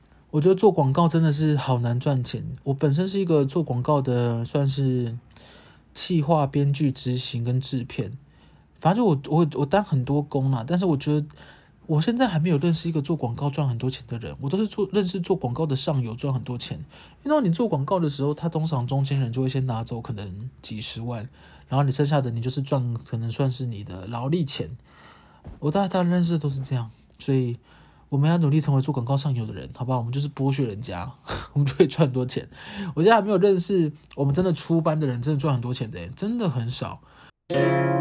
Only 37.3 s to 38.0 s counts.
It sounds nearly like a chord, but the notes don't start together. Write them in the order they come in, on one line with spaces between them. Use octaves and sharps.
F3 C#3 F4 E4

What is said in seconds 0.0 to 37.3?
我觉得做广告真的是好难赚钱。我本身是一个做广告的，算是。企划、编剧、执行跟制片，反正我我我当很多工了，但是我觉得我现在还没有认识一个做广告赚很多钱的人，我都是做认识做广告的上游赚很多钱。因为你做广告的时候，他通常中间人就会先拿走可能几十万，然后你剩下的你就是赚可能算是你的劳力钱。我大概大认识都是这样，所以。我们要努力成为做广告上游的人，好不好？我们就是剥削人家，我们就可以赚很多钱。我现在还没有认识我们真的出班的人，真的赚很多钱的，真的很少。